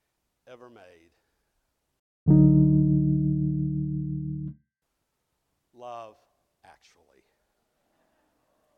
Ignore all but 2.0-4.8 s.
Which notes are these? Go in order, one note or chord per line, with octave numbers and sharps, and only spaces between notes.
C#2 D3 F#3 D#4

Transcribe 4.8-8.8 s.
Love Actually.